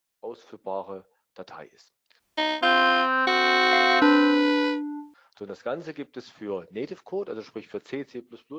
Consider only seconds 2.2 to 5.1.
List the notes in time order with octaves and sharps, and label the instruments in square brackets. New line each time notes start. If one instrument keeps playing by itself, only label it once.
[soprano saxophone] D#4
[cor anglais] C4 [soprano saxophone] F4 [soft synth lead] G6
[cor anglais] C4 [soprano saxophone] F#4
[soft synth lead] F5
[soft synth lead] D4 [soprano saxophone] B4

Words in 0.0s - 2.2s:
ausführbare Datei ist.